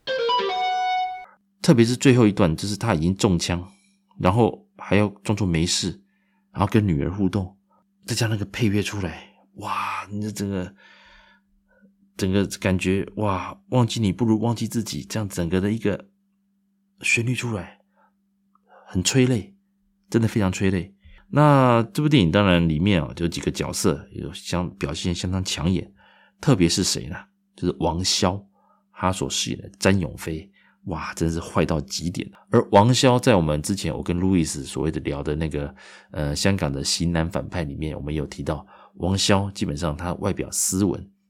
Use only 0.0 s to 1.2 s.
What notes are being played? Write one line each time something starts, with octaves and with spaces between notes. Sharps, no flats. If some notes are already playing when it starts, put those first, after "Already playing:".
C5
A#4
B5
G4
F#5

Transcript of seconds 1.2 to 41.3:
特别是最后一段，就是他已经中枪，然后还要装作没事，然后跟女儿互动，再加那个配乐出来，哇，你这整个整个感觉哇，忘记你不如忘记自己，这样整个的一个旋律出来，很催泪，真的非常催泪。那这部电影当然里面啊，就几个角色有相表现相当抢眼，特别是谁呢？就是王骁，他所饰演的詹永飞，哇，真是坏到极点。而王骁在我们之前我跟路易斯所谓的聊的那个呃香港的型男反派里面，我们有提到王骁，基本上他外表斯文